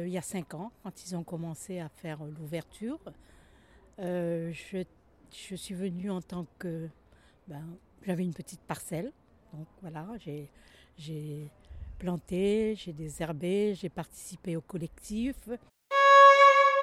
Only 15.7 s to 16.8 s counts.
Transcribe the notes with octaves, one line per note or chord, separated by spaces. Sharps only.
C#5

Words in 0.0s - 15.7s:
il y a cinq ans, quand ils ont commencé à faire euh, l'ouverture. Je suis venue en tant que... Ben, J'avais une petite parcelle, donc voilà, j'ai planté, j'ai désherbé, j'ai participé au collectif.